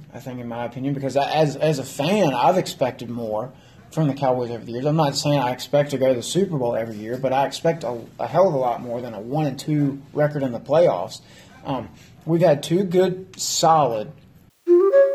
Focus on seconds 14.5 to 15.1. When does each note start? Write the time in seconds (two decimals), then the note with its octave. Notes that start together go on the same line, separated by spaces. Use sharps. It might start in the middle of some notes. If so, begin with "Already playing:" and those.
14.67 F4
14.80 G4
14.92 C#5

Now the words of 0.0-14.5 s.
I think, in my opinion, because I, as as a fan, I've expected more from the Cowboys over the years. I'm not saying I expect to go to the Super Bowl every year, but I expect a, a hell of a lot more than a one and two record in the playoffs. Um, we've had two good, solid